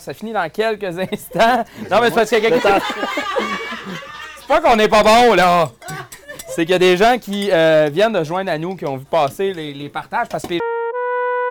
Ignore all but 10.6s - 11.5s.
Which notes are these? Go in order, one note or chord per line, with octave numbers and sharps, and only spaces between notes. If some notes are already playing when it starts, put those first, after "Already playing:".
Already playing: A#4
B4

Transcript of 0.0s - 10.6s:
Ça finit dans quelques instants? Non, mais c'est parce qu'il y a quelqu'un. c'est pas qu'on n'est pas bon, là! C'est qu'il y a des gens qui viennent de joindre à nous, qui ont vu passer les, les partages, parce que les